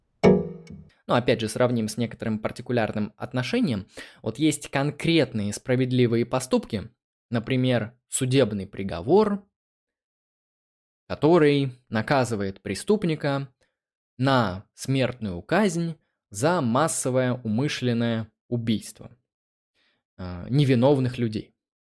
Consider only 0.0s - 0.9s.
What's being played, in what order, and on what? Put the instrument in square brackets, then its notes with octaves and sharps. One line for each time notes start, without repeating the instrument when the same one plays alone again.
[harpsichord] E3 F#3 A#3 G#4